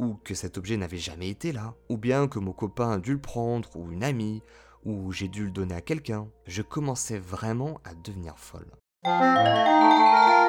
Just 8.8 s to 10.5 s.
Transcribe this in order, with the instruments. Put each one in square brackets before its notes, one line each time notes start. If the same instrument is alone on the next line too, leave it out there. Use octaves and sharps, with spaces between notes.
[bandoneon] F3 [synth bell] G5
[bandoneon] C4
[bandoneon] A2 [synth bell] F5
[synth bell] D#5
[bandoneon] A3 [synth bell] F5
[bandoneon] D#4 [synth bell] G5
[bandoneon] A3 [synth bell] A5
[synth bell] G5
[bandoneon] A3 [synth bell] A5
[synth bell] A#5
[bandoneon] A#4 [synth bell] A5
[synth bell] G5
[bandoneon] F4 [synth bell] A5